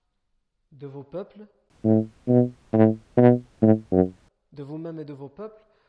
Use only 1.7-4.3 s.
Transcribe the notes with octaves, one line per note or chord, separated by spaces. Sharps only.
A2
B2
A2
B2
A2
F#2